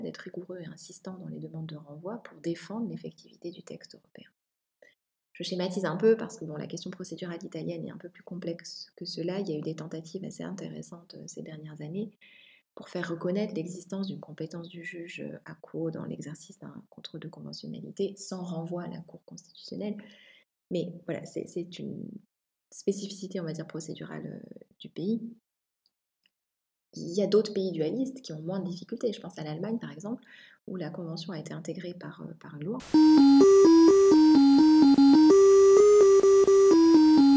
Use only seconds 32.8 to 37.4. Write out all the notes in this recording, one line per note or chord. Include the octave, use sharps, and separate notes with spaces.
D#4
C#4
G4
E4
G4
D#4
C#4
D#4
C#4
C#4
D#4
G4
G#4
G4
G4
G4
E4
D#4
C#4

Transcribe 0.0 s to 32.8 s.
d'être rigoureux et insistants dans les demandes de renvoi pour défendre l'effectivité du texte européen. Je schématise un peu parce que bon, la question procédurale italienne est un peu plus complexe que cela. Il y a eu des tentatives assez intéressantes euh, ces dernières années pour faire reconnaître l'existence d'une compétence du juge euh, à quo dans l'exercice d'un contrôle de conventionnalité sans renvoi à la Cour constitutionnelle. Mais voilà, c'est une spécificité, on va dire, procédurale euh, du pays. Il y a d'autres pays dualistes qui ont moins de difficultés. Je pense à l'Allemagne, par exemple, où la convention a été intégrée par, euh, par une loi,